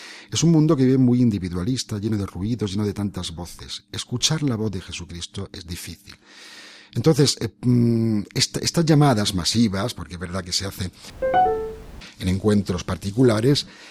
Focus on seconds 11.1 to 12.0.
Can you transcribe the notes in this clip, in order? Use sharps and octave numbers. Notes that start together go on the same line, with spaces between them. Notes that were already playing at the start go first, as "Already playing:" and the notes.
C5
F#5
A4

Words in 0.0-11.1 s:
es un mundo que vive muy individualista, lleno de ruidos, lleno de tantas voces. Escuchar la voz de Jesucristo es difícil. Entonces, eh, mm, estas llamadas masivas, porque es verdad que se hacen